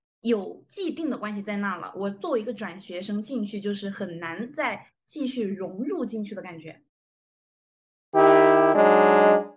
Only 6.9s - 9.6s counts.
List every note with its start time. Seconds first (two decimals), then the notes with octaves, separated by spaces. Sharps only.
8.14 D#3 E4 G4
8.74 F#3 G#3 D4 D#4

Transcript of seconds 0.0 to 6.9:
有既定的关系在那了。我作为一个转学生进去，就是很难再继续融入进去的感觉。